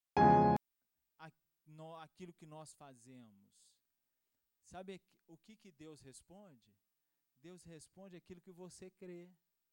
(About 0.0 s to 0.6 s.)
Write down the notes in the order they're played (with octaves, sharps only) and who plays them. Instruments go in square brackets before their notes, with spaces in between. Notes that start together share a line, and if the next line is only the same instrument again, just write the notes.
[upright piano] E2 C#3 F3 G#3 G#5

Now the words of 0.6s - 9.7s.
aquilo que nós fazemos. Sabe o que, que Deus responde? Deus responde aquilo que você crê.